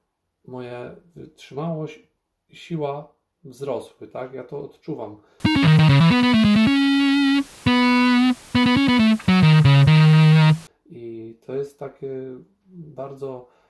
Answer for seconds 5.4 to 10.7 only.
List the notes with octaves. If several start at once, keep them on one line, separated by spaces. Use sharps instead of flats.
D#4
C#4
E3
D#3
D#3
C#3
E3
B3
B3
A3
G#3
A3
C#4
B3
B3
B3
C#4
B3
A3
F#3
D#3
C#3
D#3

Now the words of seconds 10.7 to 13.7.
i to jest takie bardzo